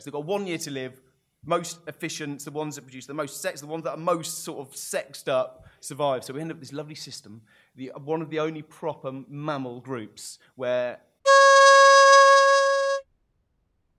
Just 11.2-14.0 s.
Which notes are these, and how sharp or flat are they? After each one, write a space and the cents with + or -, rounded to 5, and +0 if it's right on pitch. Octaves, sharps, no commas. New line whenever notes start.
C#5 -15